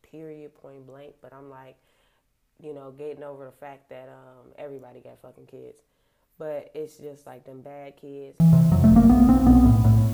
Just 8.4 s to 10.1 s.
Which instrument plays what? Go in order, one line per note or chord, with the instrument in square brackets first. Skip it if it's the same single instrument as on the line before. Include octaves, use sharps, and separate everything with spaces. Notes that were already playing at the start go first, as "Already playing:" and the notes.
Already playing: [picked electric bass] E3
C3
F2 F#3
A3
G1
A#3
B1 B3
B1 C4
B1 B3
A2
A2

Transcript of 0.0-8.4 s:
period, point blank. But I'm like, you know, getting over the fact that um, everybody got fucking kids. But it's just like them bad kids.